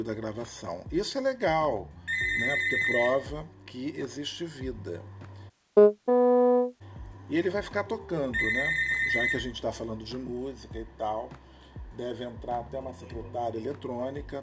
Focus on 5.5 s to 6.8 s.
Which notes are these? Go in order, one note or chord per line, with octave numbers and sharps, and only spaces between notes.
G#3
B3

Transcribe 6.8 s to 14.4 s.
E ele vai ficar tocando, né? Já que a gente está falando de música e tal, deve entrar até uma secretária eletrônica,